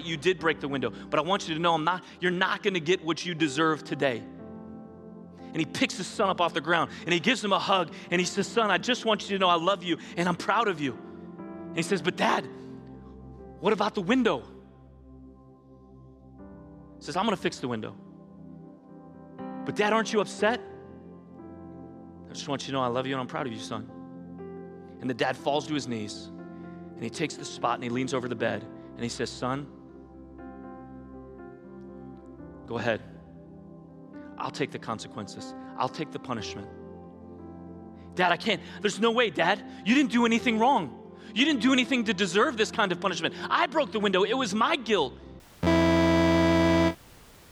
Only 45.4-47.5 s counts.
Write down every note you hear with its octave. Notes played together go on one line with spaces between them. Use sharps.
F2 E4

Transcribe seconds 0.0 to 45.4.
You did break the window. But I want you to know I'm not, you're not going to get what you deserve today and he picks his son up off the ground and he gives him a hug and he says, Son, I just want you to know I love you and I'm proud of you. And he says, But dad, what about the window? He says, I'm gonna fix the window. But dad, aren't you upset? I just want you to know I love you and I'm proud of you, son. And the dad falls to his knees and he takes the spot and he leans over the bed and he says, Son, go ahead. I'll take the consequences, I'll take the punishment. Dad, I can't. There's no way, Dad. You didn't do anything wrong. You didn't do anything to deserve this kind of punishment. I broke the window. It was my guilt.